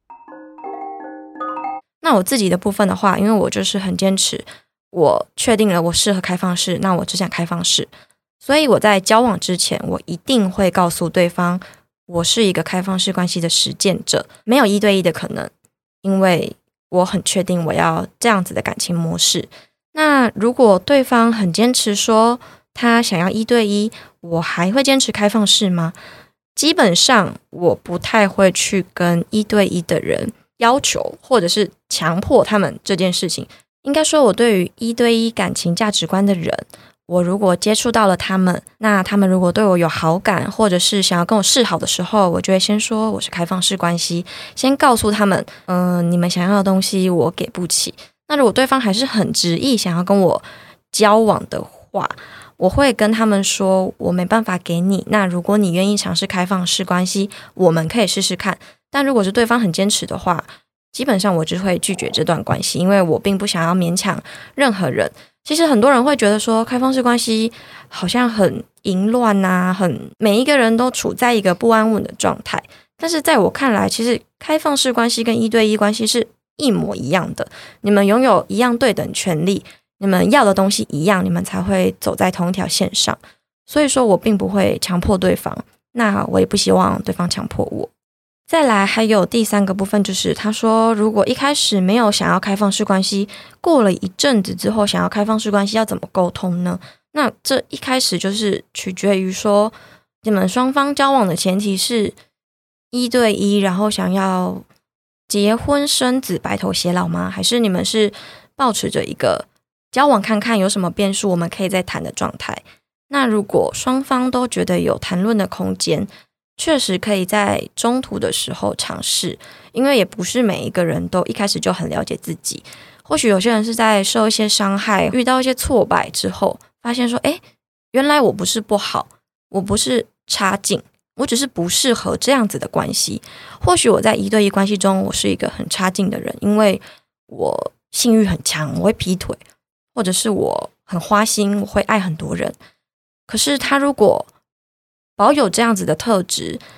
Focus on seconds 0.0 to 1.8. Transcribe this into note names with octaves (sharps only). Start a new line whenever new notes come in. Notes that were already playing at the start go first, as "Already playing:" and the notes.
A#5
D#4 C5 C6
A#5
D#4 G4 A#4 G5
F5
G5
D#4 C5
D#4
C5 D#6
C6
A#5
G5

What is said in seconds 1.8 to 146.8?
那我自己的部分的话，因为我就是很坚持，我确定了我适合开放式，那我只想开放式。所以我在交往之前，我一定会告诉对方，我是一个开放式关系的实践者，没有一对一的可能，因为我很确定我要这样子的感情模式。那如果对方很坚持说他想要一对一，我还会坚持开放式吗？基本上我不太会去跟一对一的人要求，或者是强迫他们这件事情。应该说，我对于一对一感情价值观的人。我如果接触到了他们，那他们如果对我有好感，或者是想要跟我示好的时候，我就会先说我是开放式关系，先告诉他们，嗯，你们想要的东西我给不起。那如果对方还是很执意想要跟我交往的话，我会跟他们说，我没办法给你。那如果你愿意尝试开放式关系，我们可以试试看。但如果是对方很坚持的话，基本上我就会拒绝这段关系，因为我并不想要勉强任何人。其实很多人会觉得说，开放式关系好像很淫乱呐，很每一个人都处在一个不安稳的状态。但是在我看来，其实开放式关系跟一对一关系是一模一样的，你们拥有一样对等权利，你们要的东西一样，你们才会走在同一条线上。所以说我并不会强迫对方，那我也不希望对方强迫我。再来还有第三个部分，就是他说，如果一开始没有想要开放式关系，过了一阵子之后想要开放式关系，要怎么沟通呢？那这一开始就是取决于说，你们双方交往的前提是一对一，然后想要结婚生子、白头偕老吗？还是你们是保持着一个交往看看有什么变数，我们可以再谈的状态？那如果双方都觉得有谈论的空间，确实可以在中途的时候尝试，因为也不是每一个人都一开始就很了解自己。或许有些人是在受一些伤害、遇到一些挫败之后，发现说：“哎，原来我不是不好，我不是差劲，我只是不适合这样子的关系。或许我在一对一关系中，我是一个很差劲的人，因为我性欲很强，我会劈腿，或者是我很花心，我会爱很多人。可是他如果……保有这样子的特质，